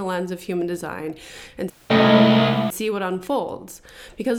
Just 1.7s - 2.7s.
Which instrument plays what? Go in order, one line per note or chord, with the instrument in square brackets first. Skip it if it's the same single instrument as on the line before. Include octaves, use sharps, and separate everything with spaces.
[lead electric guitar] C2 [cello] G#2 E4 [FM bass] A3 [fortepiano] D#5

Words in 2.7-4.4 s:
see what unfolds? Because